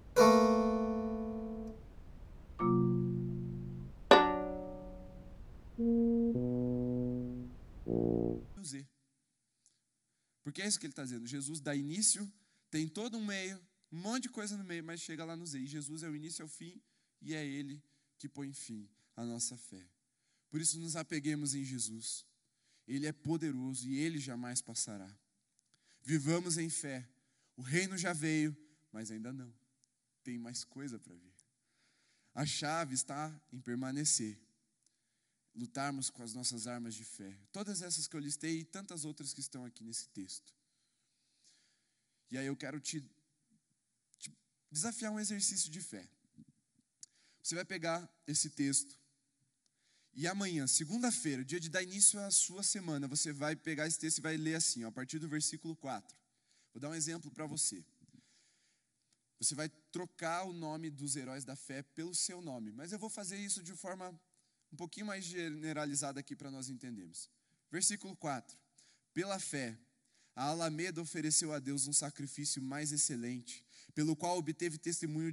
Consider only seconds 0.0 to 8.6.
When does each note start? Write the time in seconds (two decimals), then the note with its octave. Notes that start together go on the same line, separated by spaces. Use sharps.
0.17 A3 A#3 A#4 B4
2.59 C3 F#3 A#3 F4 D6
4.11 F#3 D4
5.79 A#3
6.35 B2
7.87 A#1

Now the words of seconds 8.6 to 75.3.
o Z. Porque é isso que ele está dizendo. Jesus dá início, tem todo um meio, um monte de coisa no meio, mas chega lá no Z. E Jesus é o início e o fim, e é Ele que põe fim à nossa fé. Por isso, nos apeguemos em Jesus. Ele é poderoso e ele jamais passará. Vivamos em fé. O reino já veio, mas ainda não. Tem mais coisa para vir. A chave está em permanecer. Lutarmos com as nossas armas de fé. Todas essas que eu listei e tantas outras que estão aqui nesse texto. E aí eu quero te, te desafiar um exercício de fé. Você vai pegar esse texto e amanhã, segunda-feira, dia de dar início à sua semana, você vai pegar esse texto e vai ler assim, ó, a partir do versículo 4. Vou dar um exemplo para você. Você vai trocar o nome dos heróis da fé pelo seu nome, mas eu vou fazer isso de forma um pouquinho mais generalizada aqui para nós entendermos. Versículo 4. Pela fé, a Alameda ofereceu a Deus um sacrifício mais excelente, pelo qual obteve testemunho